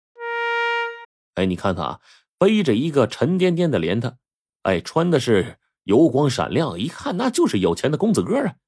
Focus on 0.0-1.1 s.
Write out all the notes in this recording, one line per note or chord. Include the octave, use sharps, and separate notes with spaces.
A#4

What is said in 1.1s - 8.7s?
哎，你看他啊，背着一个沉甸甸的镰他，哎，穿的是。油光闪亮，一看那就是有钱的公子哥啊！